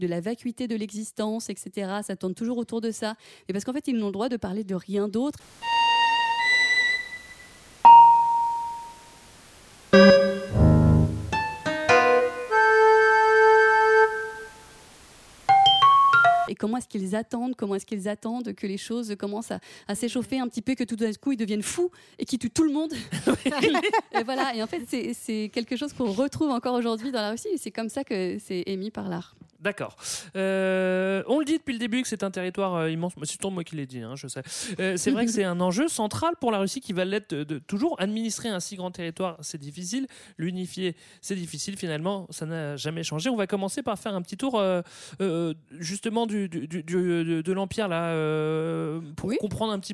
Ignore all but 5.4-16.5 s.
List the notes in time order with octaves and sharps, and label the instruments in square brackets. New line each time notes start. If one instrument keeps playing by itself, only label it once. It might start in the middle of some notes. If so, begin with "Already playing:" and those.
[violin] A#5
B6
[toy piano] A#5
[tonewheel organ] G3 G4 [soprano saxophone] C#5
[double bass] G#1 D#2
[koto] A5
D#4
B3 F4 A#4 B4
[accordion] A4 G6
[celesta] G5
G7
C#6
F6
F5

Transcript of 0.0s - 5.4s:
de la vacuité de l'existence, etc. etc. Ça tourne toujours autour de ça. Et parce qu'en fait, ils n'ont le droit de parler de rien d'autre.